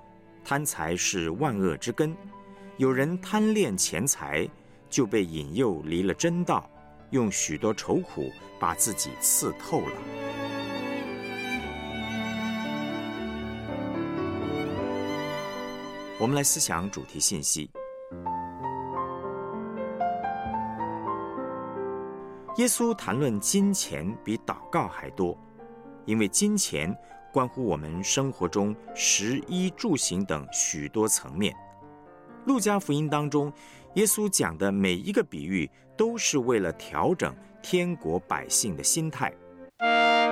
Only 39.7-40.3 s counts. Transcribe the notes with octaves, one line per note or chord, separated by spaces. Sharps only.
A#3 D#4 F5